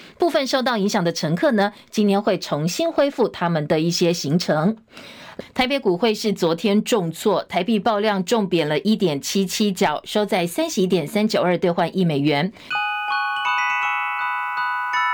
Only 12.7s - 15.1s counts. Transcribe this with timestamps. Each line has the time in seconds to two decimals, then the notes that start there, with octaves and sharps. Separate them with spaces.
12.71 G#5 D#6 F#6 D#7 F#7
13.08 G#5 C#6 F#6
13.36 F#7
13.45 B5 D#6 F#6 C#7 E7
13.57 B6 D#7
13.70 C#7 E7
13.82 G#5 C#6 E6 C#7 E7
14.19 B5 D#6 F#6
14.57 B5 D#6 F#6
14.93 B5 E6 A6 C#7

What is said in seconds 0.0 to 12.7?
部分受到影响的乘客呢，今年会重新恢复他们的一些行程。台北股汇是昨天重挫，台币爆量重贬了一点七七角，收在三十一点三九二兑换一美元。